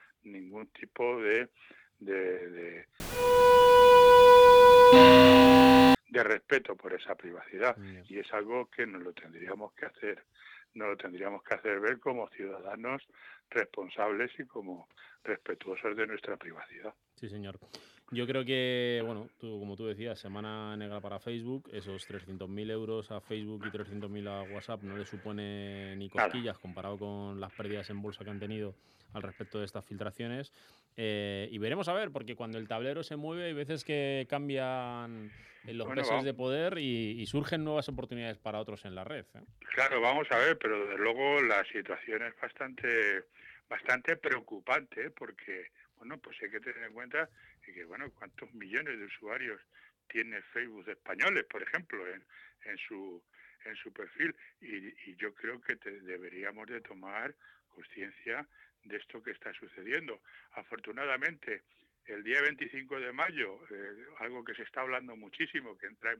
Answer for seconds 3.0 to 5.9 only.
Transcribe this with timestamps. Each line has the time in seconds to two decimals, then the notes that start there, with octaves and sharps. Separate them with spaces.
3.15 B4
4.93 C4 D#5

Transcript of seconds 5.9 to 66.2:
de respeto por esa privacidad. Y es algo que nos lo tendríamos que hacer. Nos lo tendríamos que hacer ver como ciudadanos responsables y como respetuosos de nuestra privacidad. Sí, señor. Yo creo que, bueno, tú, como tú decías, semana negra para Facebook, esos 300.000 euros a Facebook y 300.000 a WhatsApp no le supone ni cosquillas comparado con las pérdidas en bolsa que han tenido al respecto de estas filtraciones. Eh, y veremos a ver, porque cuando el tablero se mueve hay veces que cambian los Bueno, pesos vamos. de poder y, y surgen nuevas oportunidades para otros en la red. ¿eh? Claro, vamos a ver, pero desde luego la situación es bastante bastante preocupante ¿eh? porque bueno, pues hay que tener en cuenta que bueno, cuántos millones de usuarios tiene Facebook españoles, por ejemplo, en, en su en su perfil y, y yo creo que te- deberíamos de tomar conciencia de esto que está sucediendo. Afortunadamente, el día 25 de mayo, eh, algo que se está hablando muchísimo, que entra en